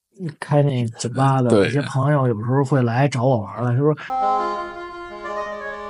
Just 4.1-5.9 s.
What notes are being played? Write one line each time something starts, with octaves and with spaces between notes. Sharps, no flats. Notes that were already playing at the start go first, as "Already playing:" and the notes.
Already playing: C4
G#3
F4
F4
F4
F4
G#3
G#3 D5
D#5
G#3
D5
G#3 C#5
D5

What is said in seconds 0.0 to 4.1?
开那酒吧的对一些朋友，有时候会来找我玩儿来，他说，